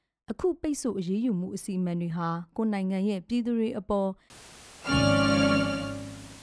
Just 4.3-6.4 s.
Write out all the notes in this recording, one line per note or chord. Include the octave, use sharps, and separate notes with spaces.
G#1 F3 C#4 D5 F6